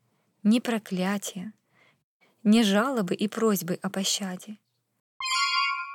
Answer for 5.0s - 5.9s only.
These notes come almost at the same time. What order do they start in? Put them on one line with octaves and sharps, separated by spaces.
C6 D#7 D7 C#6 F6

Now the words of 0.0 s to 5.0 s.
Не проклятия, не жалобы и просьбы о пощаде.